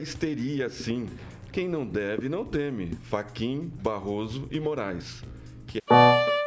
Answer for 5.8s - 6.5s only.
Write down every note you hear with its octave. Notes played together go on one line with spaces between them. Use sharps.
B2 D5